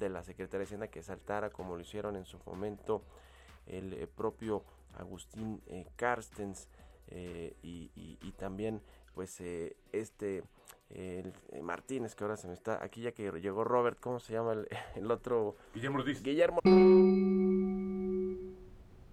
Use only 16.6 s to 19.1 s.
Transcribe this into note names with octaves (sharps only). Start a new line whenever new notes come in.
G3 F#4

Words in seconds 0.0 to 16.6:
de la Secretaría de Hacienda que saltara como lo hicieron en su momento el eh, propio Agustín Carstens y, y, también pues este el, eh, Martínez, que ahora se me está, aquí ya que llegó Robert, ¿cómo se llama el, otro? Guillermo Ortiz. Guillermo